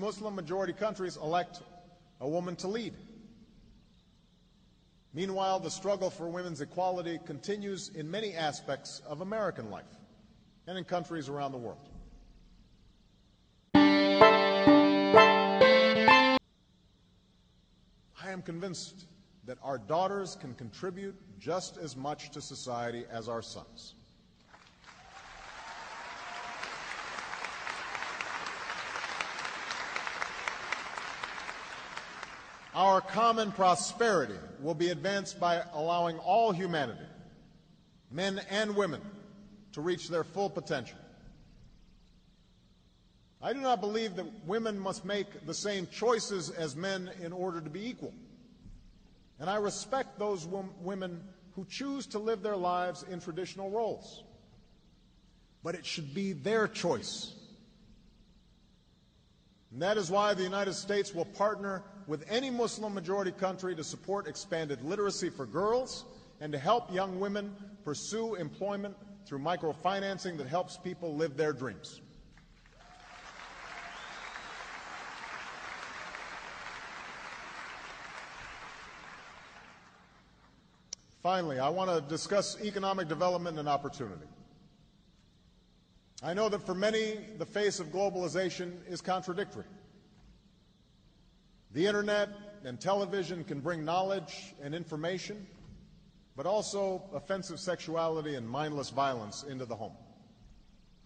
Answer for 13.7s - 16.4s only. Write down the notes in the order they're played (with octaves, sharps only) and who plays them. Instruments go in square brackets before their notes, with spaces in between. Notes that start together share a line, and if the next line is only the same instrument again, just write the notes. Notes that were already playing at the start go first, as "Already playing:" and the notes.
[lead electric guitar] G3 [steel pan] D4
[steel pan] A4 E5 A5 C6
D4
A4 E5 A5 C6
[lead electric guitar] A3 [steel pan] C5
[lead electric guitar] A3
[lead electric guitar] C4 [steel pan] A5 C6